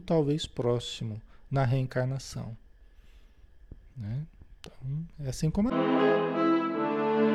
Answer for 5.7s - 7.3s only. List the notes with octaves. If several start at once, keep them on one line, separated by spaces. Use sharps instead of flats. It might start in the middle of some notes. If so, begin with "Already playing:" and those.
Already playing: E3 G#3 C4
G#4
E4
D3 A3 D4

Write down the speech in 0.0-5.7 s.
talvez próximo, na reencarnação. Né? Então, é assim como